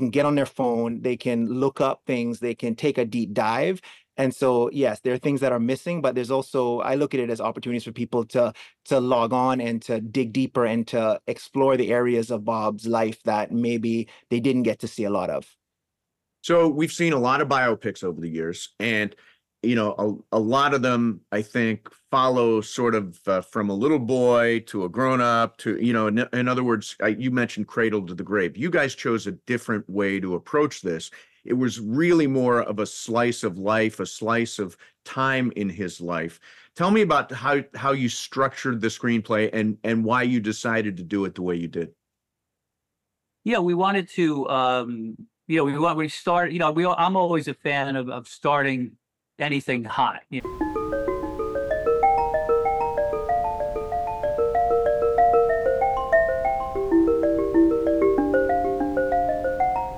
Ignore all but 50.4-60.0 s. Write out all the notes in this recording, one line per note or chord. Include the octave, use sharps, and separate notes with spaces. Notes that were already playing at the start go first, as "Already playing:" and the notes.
F#4
D#4
A4
C#5
F#4
D#4
A4
C#5
D#5
A#4
G5
A#5
D#5
A#4
G5
A#5
D5
A4
F5
A5
D5
A4
F5
A5
D5
A#4
F5
A#4
D5
A#4
F5
A#4
E5
C5
G5
C6
E5
C5
G5
C6
G4
E4
A#4
D5
G4
E4
A#4
D5
G4
D4
C5
F5
G4
D4
C5
F5
D#5
C5
F#5
A#5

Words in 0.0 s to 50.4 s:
can get on their phone they can look up things they can take a deep dive. And so yes there are things that are missing but there's also i look at it as opportunities for people to to log on and to dig deeper and to explore the areas of bob's life that maybe they didn't get to see a lot of. So we've seen a lot of biopics over the years, and you know, a, a lot of them, I think, follow sort of uh, from a little boy to a grown up to, you know, in, in other words, I, you mentioned cradle to the grave. You guys chose a different way to approach this. It was really more of a slice of life, a slice of time in his life. Tell me about how how you structured the screenplay and and why you decided to do it the way you did. Yeah, we wanted to, um, you know, we want we start. You know, we I'm always a fan of of starting anything hot. You